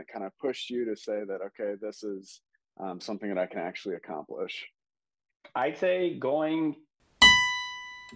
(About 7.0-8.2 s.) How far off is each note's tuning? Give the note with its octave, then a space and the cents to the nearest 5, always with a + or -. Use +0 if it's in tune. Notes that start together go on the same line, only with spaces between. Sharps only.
B5 +10